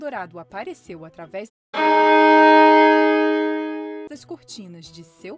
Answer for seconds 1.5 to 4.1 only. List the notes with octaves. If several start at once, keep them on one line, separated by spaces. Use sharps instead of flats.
D#4 G#4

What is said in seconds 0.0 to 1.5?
dourado apareceu através